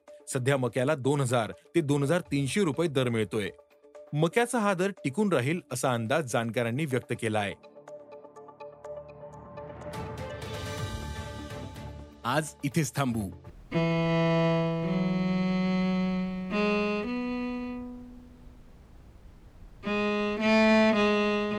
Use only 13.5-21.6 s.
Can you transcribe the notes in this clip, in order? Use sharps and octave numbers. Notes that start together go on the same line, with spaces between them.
E3
F#3
G#3
B3
G#3
A3
G#3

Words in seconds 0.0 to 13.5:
सध्या मक्याला दोन हजार ते दोन हजार तीनशे रुपये दर मिळतोय. मक्याचा हा दर टिकून राहील असा अंदाज जाणकारांनी व्यक्त केला आहे. आज इथेच थांबू.